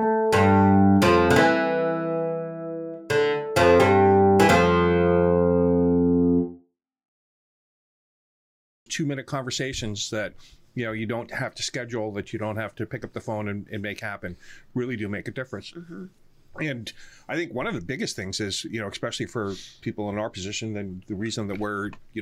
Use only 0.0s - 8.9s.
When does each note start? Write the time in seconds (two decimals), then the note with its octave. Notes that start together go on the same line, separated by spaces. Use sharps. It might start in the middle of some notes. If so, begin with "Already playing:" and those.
Already playing: A3
0.32 G2 G3
1.02 F2 F3
1.30 D3
1.36 E3
3.10 D3
3.56 F2 F3
3.80 G2 G3
4.40 E3
4.49 F2 F3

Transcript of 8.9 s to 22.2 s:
two minute conversations that you know you don't have to schedule, that you don't have to pick up the phone and, and make happen, really do make a difference. And I think one of the biggest things is, you know, especially for people in our position, and the reason that we're, you